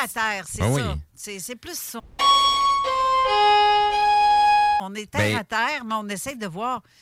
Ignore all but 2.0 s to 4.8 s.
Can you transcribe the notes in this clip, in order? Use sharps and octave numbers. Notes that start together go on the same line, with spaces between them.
C#6
C5
G#4
G#5